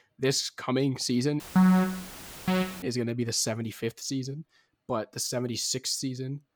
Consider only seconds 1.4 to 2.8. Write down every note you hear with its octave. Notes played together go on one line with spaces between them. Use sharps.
F#3
F#3